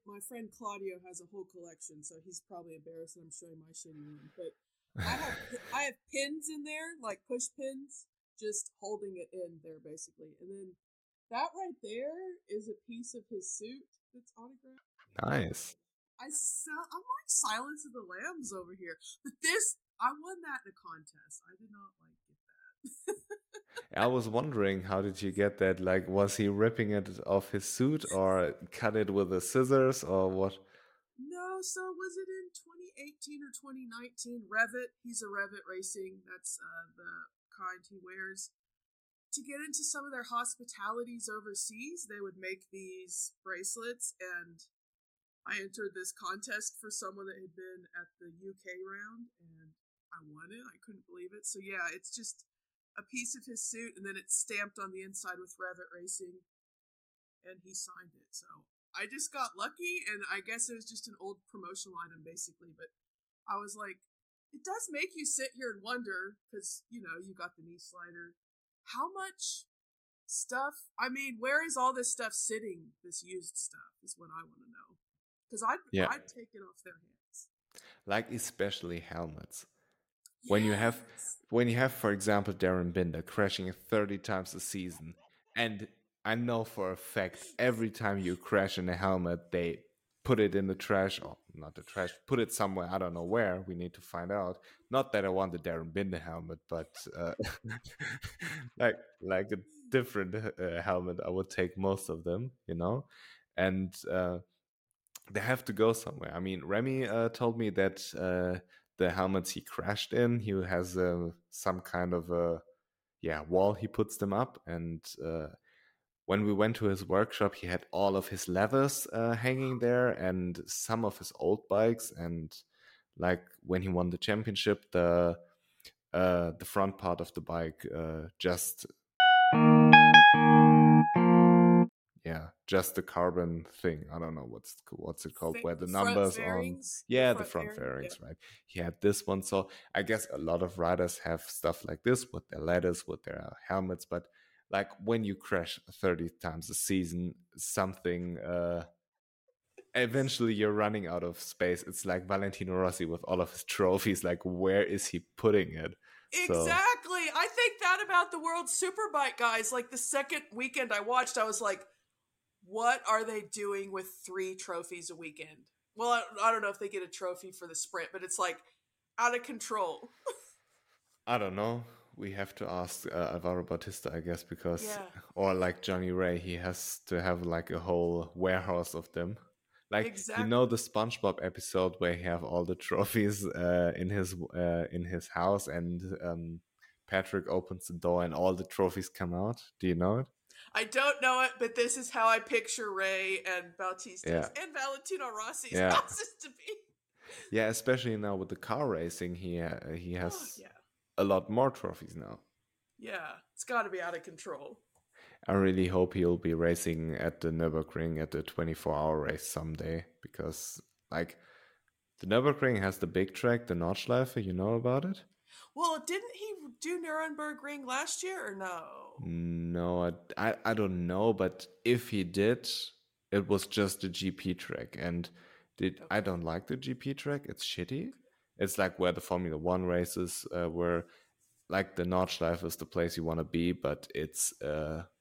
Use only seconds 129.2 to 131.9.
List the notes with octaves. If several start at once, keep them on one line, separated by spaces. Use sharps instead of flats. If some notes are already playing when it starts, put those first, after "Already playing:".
Already playing: F#5
D#3 A#3
G#5
G#5
D#3 A#3
F3 A#3